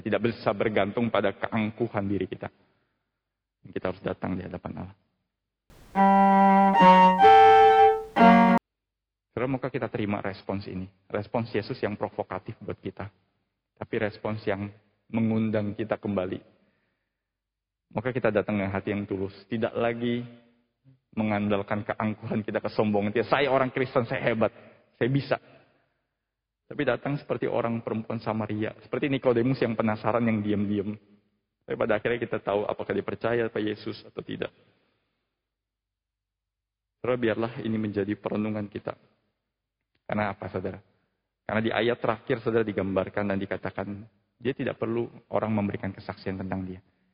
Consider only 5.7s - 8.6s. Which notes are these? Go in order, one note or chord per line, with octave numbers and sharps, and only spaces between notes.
G3
F#3 A#5
A4 G5
F#3 A#3